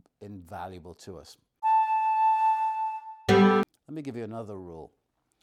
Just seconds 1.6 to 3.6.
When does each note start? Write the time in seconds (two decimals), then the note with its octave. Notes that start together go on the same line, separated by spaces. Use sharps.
1.63 A5
3.29 G3 B3 A4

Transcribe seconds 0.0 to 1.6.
invaluable to us.